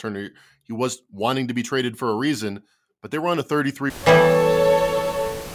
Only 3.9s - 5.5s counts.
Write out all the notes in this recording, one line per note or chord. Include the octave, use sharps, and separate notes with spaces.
E3 G3 B3 E4 A4 C#5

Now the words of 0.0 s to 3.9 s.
Turner. He was wanting to be traded for a reason, but they were on a 33